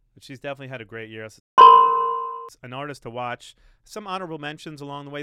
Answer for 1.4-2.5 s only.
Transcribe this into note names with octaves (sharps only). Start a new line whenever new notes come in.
A#4 B5 C6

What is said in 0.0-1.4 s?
But she's definitely had a great year.